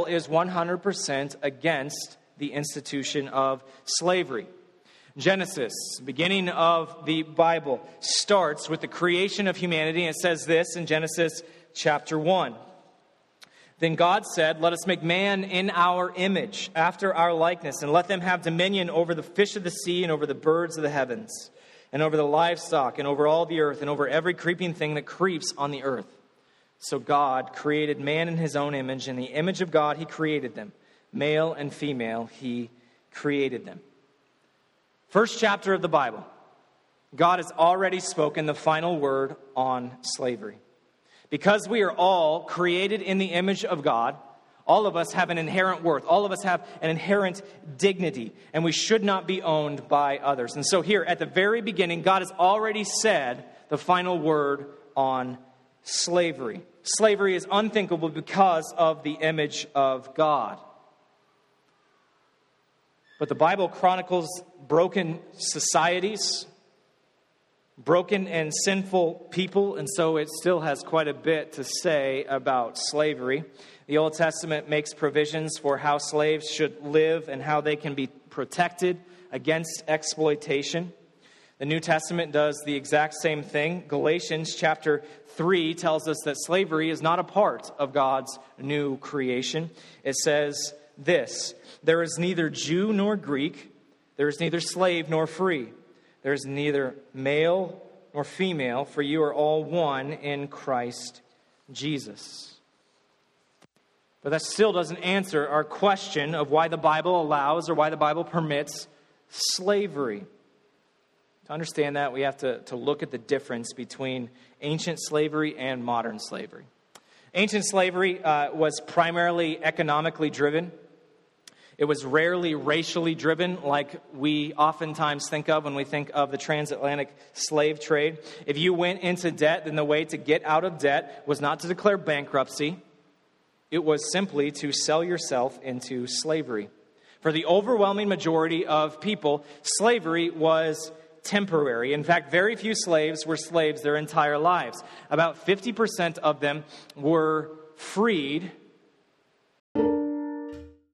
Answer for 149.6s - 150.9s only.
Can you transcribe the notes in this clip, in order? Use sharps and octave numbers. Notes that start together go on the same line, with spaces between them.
D4 A#4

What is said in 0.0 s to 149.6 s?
is 100% against the institution of slavery. Genesis, beginning of the Bible, starts with the creation of humanity. And it says this in Genesis chapter 1. Then God said, Let us make man in our image, after our likeness, and let them have dominion over the fish of the sea, and over the birds of the heavens, and over the livestock, and over all the earth, and over every creeping thing that creeps on the earth. So God created man in his own image. In the image of God, he created them. Male and female, he created them. First chapter of the Bible. God has already spoken the final word on slavery. Because we are all created in the image of God, all of us have an inherent worth. All of us have an inherent dignity, and we should not be owned by others. And so, here at the very beginning, God has already said the final word on slavery. Slavery is unthinkable because of the image of God. But the Bible chronicles broken societies, broken and sinful people, and so it still has quite a bit to say about slavery. The Old Testament makes provisions for how slaves should live and how they can be protected against exploitation. The New Testament does the exact same thing. Galatians chapter 3 tells us that slavery is not a part of God's new creation. It says this There is neither Jew nor Greek, there is neither slave nor free, there is neither male nor female, for you are all one in Christ Jesus. But that still doesn't answer our question of why the Bible allows or why the Bible permits slavery. To understand that, we have to, to look at the difference between ancient slavery and modern slavery. Ancient slavery uh, was primarily economically driven. It was rarely racially driven, like we oftentimes think of when we think of the transatlantic slave trade. If you went into debt, then the way to get out of debt was not to declare bankruptcy, it was simply to sell yourself into slavery. For the overwhelming majority of people, slavery was temporary. In fact, very few slaves were slaves their entire lives. About 50% of them were freed